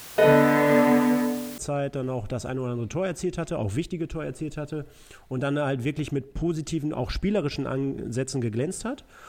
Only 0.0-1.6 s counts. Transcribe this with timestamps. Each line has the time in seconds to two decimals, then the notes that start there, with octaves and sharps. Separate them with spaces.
0.18 D3 B3 A4 B4 D#5